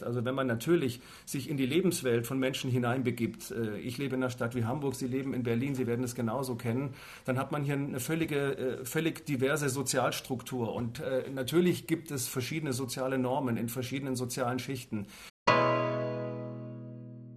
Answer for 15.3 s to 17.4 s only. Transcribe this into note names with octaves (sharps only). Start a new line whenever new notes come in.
B2 G#3 E4 B4 C#5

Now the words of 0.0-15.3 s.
Also wenn man natürlich sich in die Lebenswelt von Menschen hineinbegibt, äh, ich lebe in einer Stadt wie Hamburg, Sie leben in Berlin, Sie werden es genauso kennen, dann hat man hier eine völlige, äh, völlig diverse Sozialstruktur. Und äh, natürlich gibt es verschiedene soziale Normen in verschiedenen sozialen Schichten.